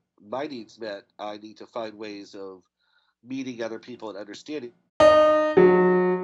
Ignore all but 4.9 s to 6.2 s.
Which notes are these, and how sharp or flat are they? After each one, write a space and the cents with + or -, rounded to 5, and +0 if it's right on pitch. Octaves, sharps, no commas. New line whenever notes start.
D#4 -25
F#3 -30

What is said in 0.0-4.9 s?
my needs met, I need to find ways of meeting other people and understanding